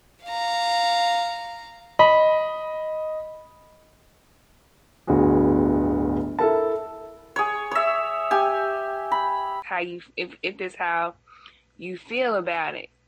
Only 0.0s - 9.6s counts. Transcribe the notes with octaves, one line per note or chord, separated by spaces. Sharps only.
F5 A#5
D#5 B5
D1 G1 B3 F#4 G#4
E4 A4 A#4 A5
G#4 C#5
C#5 E5
G4 G#5
B5